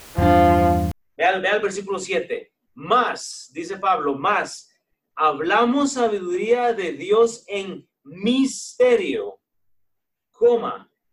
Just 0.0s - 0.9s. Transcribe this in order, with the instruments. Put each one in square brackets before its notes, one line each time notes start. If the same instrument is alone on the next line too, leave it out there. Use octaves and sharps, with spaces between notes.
[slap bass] E2 G2 D4 [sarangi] F3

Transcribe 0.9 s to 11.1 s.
Vea, vea el versículo 7. Más, dice Pablo, más, hablamos sabiduría de Dios en misterio, coma,